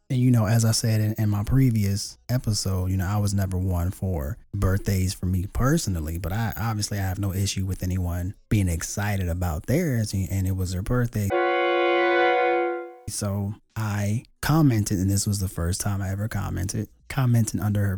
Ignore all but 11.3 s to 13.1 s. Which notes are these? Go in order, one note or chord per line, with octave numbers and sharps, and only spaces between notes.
F4 B4 C#5 F#5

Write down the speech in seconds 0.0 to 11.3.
And, you know, as I said in, in my previous episode, you know, I was never one for birthdays for me personally, but I obviously I have no issue with anyone being excited about theirs. And it was her birthday.